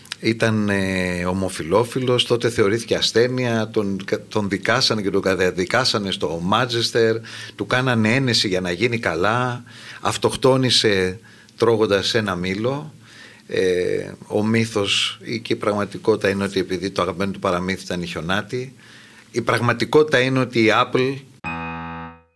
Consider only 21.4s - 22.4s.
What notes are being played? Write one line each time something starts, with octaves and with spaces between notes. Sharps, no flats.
E2 D#7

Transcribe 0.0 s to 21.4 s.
ήταν ε, ομοφιλόφιλος, τότε θεωρήθηκε ασθένεια, τον, τον δικάσανε και τον καταδικάσανε στο Μάτζεστερ, του κάνανε ένεση για να γίνει καλά, αυτοκτόνησε τρώγοντας ένα μήλο ε, ο μύθος ή και η πραγματικότητα είναι ότι επειδή το αγαπημένο του παραμύθι ήταν η χιονάτη η πραγματικότητα είναι ότι η Apple